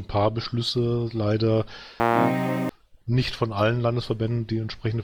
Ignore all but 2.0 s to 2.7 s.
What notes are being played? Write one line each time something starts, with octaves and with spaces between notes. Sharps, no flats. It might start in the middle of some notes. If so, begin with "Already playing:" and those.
Already playing: A#2
C3 F#3 C4 D#4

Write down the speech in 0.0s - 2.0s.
ein paar Beschlüsse, leider